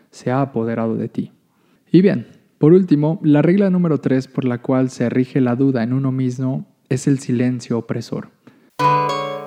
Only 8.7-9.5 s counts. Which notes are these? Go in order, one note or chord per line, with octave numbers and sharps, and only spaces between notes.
D3 G#3 B4
C#5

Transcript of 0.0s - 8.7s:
se ha apoderado de ti. Y bien, por último, la regla número tres por la cual se rige la duda en uno mismo es el silencio opresor.